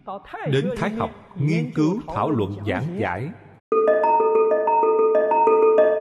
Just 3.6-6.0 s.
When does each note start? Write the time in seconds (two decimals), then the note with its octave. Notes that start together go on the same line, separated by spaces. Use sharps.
3.72 A4
3.88 D#5
4.03 A#5
4.20 A4
4.35 A4
4.51 D#5
4.67 A#5
4.83 A4
4.99 A4
5.15 D#5
5.31 A#5
5.47 A4
5.62 A4
5.78 D#5